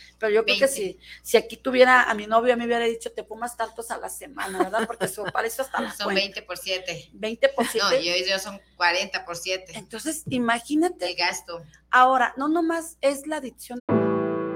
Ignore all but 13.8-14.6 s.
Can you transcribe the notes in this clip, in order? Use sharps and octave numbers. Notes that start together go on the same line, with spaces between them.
A2 E3 G3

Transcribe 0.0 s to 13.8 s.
Pero yo creo que si, si aquí tuviera a mi novio, me hubiera dicho, te fumas tantos a la semana, ¿verdad? Porque eso parece hasta la Son 20 por 7. 20 por 7. No, yo, yo son 40 por 7. Entonces, imagínate. El gasto. Ahora, no nomás es la adicción